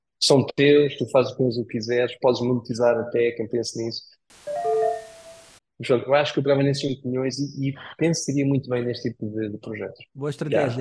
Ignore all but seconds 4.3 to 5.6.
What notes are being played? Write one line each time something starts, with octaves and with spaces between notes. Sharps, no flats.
D5
F5
A4
F5
E5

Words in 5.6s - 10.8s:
Portanto, eu acho que eu pegava nesses 5 milhões e, e pensaria muito bem neste tipo de, de projetos. Boa estratégia.